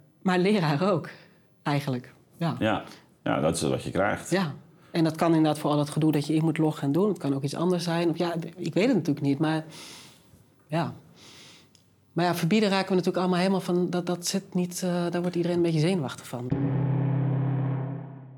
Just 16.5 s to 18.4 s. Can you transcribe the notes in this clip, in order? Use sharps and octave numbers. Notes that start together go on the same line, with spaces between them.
C3 E3 C#4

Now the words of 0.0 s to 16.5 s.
maar leraren ook, eigenlijk. Ja. Ja. ja, dat is wat je krijgt. Ja, en dat kan inderdaad voor al het gedoe dat je in moet loggen en doen. Het kan ook iets anders zijn. Of ja, ik weet het natuurlijk niet, maar ja. Maar ja, verbieden raken we natuurlijk allemaal helemaal van... Dat, dat zit niet, eh, daar wordt iedereen een beetje zenuwachtig van.